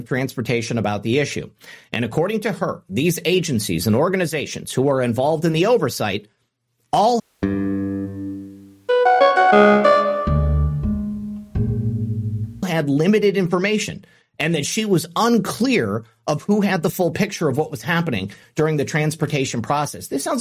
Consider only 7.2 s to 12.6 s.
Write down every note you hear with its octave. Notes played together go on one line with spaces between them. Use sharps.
G2
B4
F#5
C#5
F#5
G#3
D5
D2
G#3
A#1 G#2